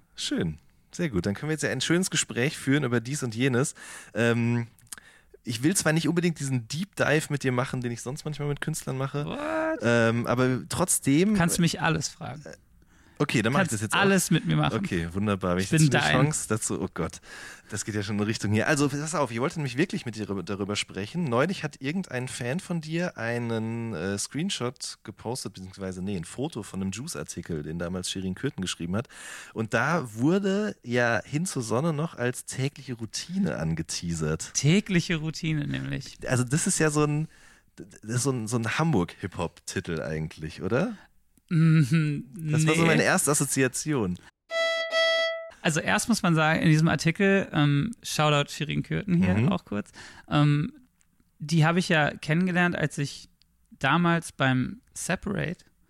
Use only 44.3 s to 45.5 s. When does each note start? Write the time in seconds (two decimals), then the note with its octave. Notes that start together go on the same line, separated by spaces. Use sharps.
44.51 E5
44.92 E5